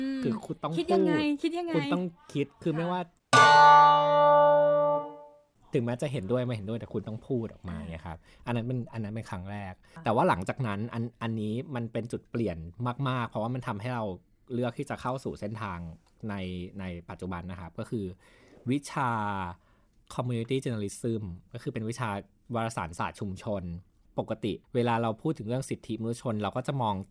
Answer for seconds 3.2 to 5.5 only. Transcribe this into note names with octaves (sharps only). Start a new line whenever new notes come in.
D#3 D4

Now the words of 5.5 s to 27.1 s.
ถึงแม้จะเห็นด้วยไม่เห็นด้วยแต่คุณต้องพูดออกมาไงครับ อันนั้นเป็นอันนั้นเป็นครั้งแรกแต่ว่าหลังจากนั้นอันอันนี้มันเป็นจุดเปลี่ยนมาก ๆ เพราะว่ามันทำให้เราเลือกที่จะเข้าสู่เส้นทางในในปัจจุบันนะครับ ก็คือวิชา community journalism ก็คือเป็นวิชาวารสารศาสตร์ชุมชนปกติเวลาเราพูดถึงเรื่องสิทธิมนุษยชน เราก็จะมอง